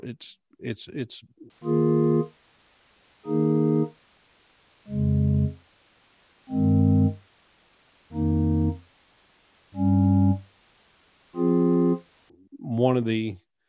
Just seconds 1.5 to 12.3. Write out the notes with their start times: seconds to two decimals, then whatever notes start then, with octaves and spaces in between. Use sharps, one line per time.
1.64 D#3 A#3 F4 G#4
3.25 D#3 A#3 D#4 G#4
4.88 F2 C#3 G#3
6.49 G2 D#3 G#3 C4
8.12 F2 D#3 A#3 D#4
9.74 G2 G3 C#4
11.36 F3 C4 F4 G#4